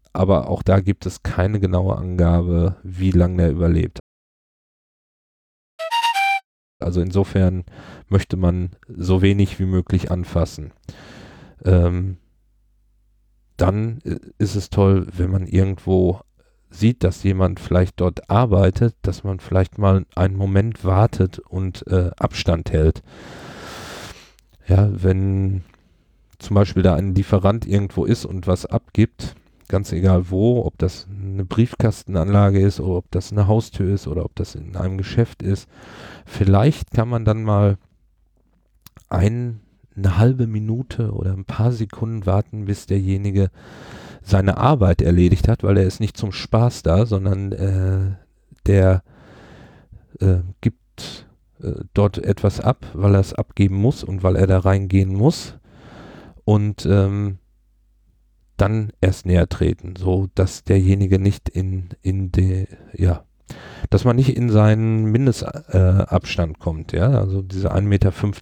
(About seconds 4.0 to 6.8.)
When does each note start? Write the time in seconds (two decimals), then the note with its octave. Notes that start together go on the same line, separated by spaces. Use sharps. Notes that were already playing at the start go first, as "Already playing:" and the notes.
5.79 E5
5.91 A#5
6.03 A#5
6.14 G5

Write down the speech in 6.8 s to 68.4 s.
Also insofern möchte man so wenig wie möglich anfassen. Ähm, dann äh, ist es toll, wenn man irgendwo sieht, dass jemand vielleicht dort arbeitet, dass man vielleicht mal einen Moment wartet und äh, Abstand hält. Ja, wenn zum Beispiel da ein Lieferant irgendwo ist und was abgibt, ganz egal wo, ob das eine Briefkastenanlage ist oder ob das eine Haustür ist oder ob das in einem Geschäft ist, vielleicht kann man dann mal ein, eine halbe Minute oder ein paar Sekunden warten, bis derjenige seine Arbeit erledigt hat, weil er ist nicht zum Spaß da, sondern äh, der äh, gibt äh, dort etwas ab, weil er es abgeben muss und weil er da reingehen muss und ähm, dann erst näher treten, so dass derjenige nicht in in de ja dass man nicht in seinen Mindestabstand äh, kommt, ja, also diese 1,50 Meter